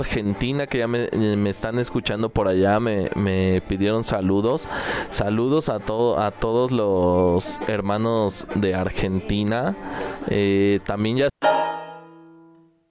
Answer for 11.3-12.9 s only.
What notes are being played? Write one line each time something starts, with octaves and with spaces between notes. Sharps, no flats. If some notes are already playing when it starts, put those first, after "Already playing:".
E3 E4 A#4 D#5 G#5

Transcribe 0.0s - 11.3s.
Argentina que ya me, me están escuchando por allá me, me, pidieron saludos. Saludos a a todos los hermanos de Argentina. Eh, también ya